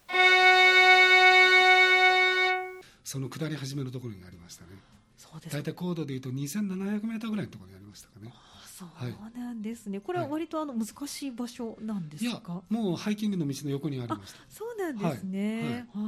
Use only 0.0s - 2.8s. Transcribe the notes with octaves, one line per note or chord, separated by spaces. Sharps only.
F#4 F#5